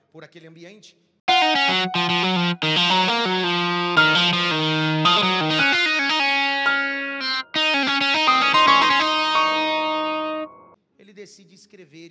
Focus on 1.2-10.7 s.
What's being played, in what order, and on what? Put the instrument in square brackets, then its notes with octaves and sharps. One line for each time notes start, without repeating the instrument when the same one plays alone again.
[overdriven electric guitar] F4 [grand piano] F#5
[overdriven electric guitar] D#4
C#4
F#3
F3
F3
F#3
F3
D#3
F3
[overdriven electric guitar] F#3 [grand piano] A#5
[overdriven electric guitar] A#3
F#3
F3
[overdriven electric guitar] D#3 [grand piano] F6
[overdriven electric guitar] F3
F3
D#3
[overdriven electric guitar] F3 [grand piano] D#6
[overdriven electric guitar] G#3
F#3
D#3
D#4
[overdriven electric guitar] C#4 [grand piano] F#6
[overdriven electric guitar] F4
D#4
C#4
D#4
C#4
[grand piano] F6
[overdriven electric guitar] C4
D#4
C#4
C4
C#4
C#4
D#4
[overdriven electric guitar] C4 [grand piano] D#6
[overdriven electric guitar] C#4
[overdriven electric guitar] D#4 [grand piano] C6
[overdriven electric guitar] C#4 [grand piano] C#6
[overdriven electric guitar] D#4 [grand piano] C6
[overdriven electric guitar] C#4
D#4
[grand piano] C#6